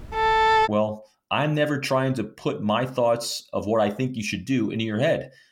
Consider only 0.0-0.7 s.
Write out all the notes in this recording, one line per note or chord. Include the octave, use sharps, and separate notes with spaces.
A4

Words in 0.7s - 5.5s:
Well, I'm never trying to put my thoughts of what I think you should do into your head.